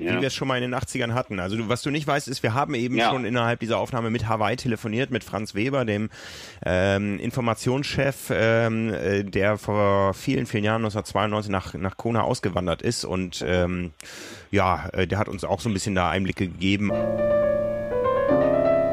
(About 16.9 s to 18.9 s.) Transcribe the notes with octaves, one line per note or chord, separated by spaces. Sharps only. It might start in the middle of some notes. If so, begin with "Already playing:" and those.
Already playing: A2 F3 D5
C#5
D5
D5
C#5
B4
C5
C#5
F2 C#3 F3 D5
D#5
E5
E5